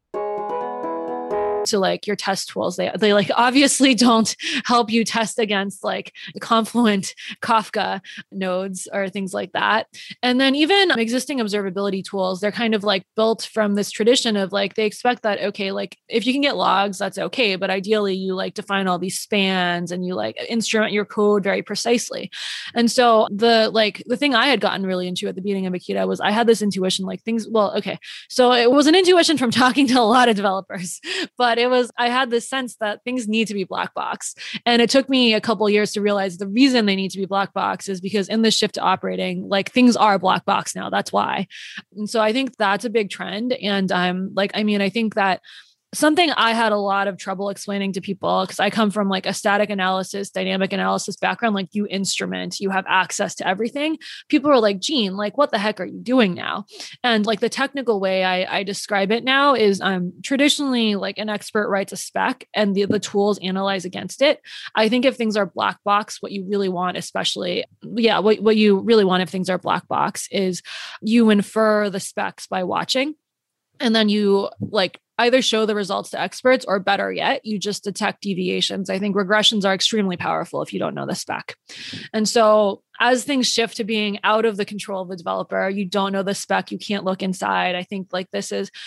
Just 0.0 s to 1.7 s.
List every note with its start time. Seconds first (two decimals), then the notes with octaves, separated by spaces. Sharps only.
0.14 G#3 C#5
0.38 G#3
0.49 B4
0.61 B3
0.83 E4
1.08 B3
1.31 G#3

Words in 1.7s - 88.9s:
So like your test tools, they they like obviously don't help you test against like Confluent, Kafka nodes or things like that. And then even existing observability tools, they're kind of like built from this tradition of like they expect that okay, like if you can get logs, that's okay, but ideally you like define all these spans and you like instrument your code very precisely. And so the like the thing I had gotten really into at the beginning of Akita was I had this intuition like things well okay. So it was an intuition from talking to a lot of developers but it was I had this sense that things need to be black box and it took me a couple years to realize the reason they need to be black box is because in the shift to operating like things are black box now. That's why. And so I think that's a big trend and I'm like I mean I think that something I had a lot of trouble explaining to people because I come from like a static analysis, dynamic analysis background. Like you instrument, you have access to everything. People are like, Jean, like what the heck are you doing now? And like the technical way I, I describe it now is um traditionally like an expert writes a spec and the, the tools analyze against it. I think if things are black box, what you really want, especially, yeah, what, what you really want if things are black box is you infer the specs by watching and then you like either show the results to experts or better yet, you just detect deviations. I think regressions are extremely powerful if you don't know the spec. And so as things shift to being out of the control of the developer, you don't know the spec, you can't look inside. I think like this is,